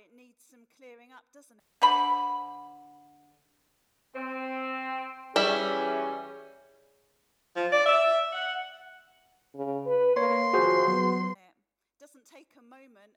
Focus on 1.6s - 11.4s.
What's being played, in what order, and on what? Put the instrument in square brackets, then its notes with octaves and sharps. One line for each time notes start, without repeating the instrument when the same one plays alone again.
[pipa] D3 C5 A5 B5
[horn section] C4
[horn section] E3 C#4 [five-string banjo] G3 E4 E5 [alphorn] G#4
[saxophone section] F3
D5
E5
F#5
[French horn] C#3
B4
[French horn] A#3 [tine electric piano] C#5 [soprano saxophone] C6
[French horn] F3 [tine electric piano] F#4 G#4 C5
[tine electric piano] F#3 [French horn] B3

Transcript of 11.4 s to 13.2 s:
it? It Doesn't take a moment